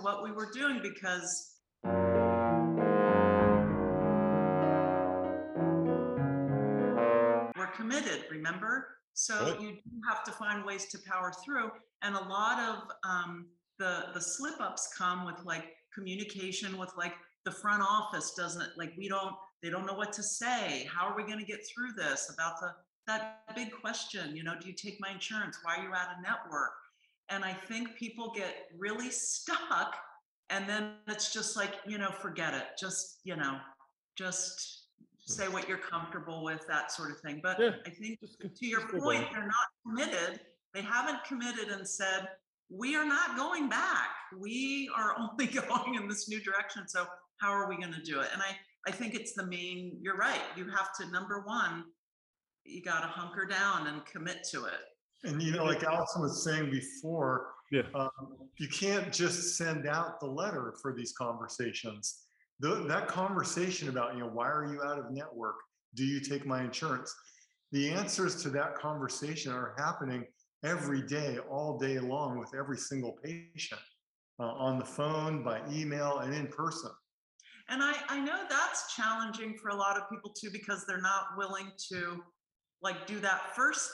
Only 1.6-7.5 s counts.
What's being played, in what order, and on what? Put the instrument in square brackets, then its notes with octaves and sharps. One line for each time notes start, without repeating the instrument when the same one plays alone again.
[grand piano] F#2 [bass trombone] A#2
[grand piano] A#3
E3
[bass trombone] G#2 [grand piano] A#3
[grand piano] F#2
G#1
[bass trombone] F#2 [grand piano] D#3
[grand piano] G#3
D#3
D#4
D#4
D#4
[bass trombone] F#2 [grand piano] E3
[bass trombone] F#2 [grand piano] B3
[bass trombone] F#2 [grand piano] C#3
[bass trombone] G#2 [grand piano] C#3
[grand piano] B3
[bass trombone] A#2
[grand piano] B3